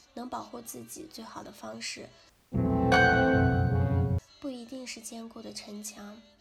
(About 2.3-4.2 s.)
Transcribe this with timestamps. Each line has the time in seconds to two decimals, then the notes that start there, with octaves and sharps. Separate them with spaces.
2.54 E1 A#1 E3 F#3 A3 C4
2.92 F#5 F#6 G6
3.33 F#1 B1 F2
3.70 C#3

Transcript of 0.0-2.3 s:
能保护自己最好的方式，